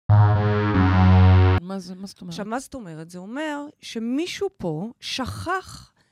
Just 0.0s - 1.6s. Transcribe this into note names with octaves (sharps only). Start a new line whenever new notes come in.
G#2
G#2
F#2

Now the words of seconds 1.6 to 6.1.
מה זה, מה זאת אומרת? עכשיו, מה זאת אומרת? זה אומר שמישהו פה שכח